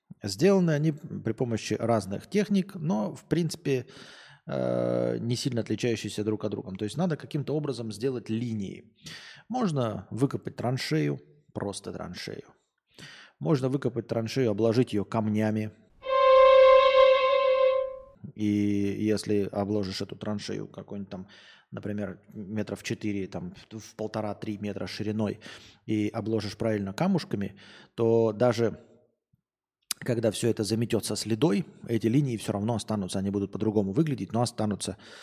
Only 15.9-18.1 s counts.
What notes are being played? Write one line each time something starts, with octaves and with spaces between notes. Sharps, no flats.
C5 C#5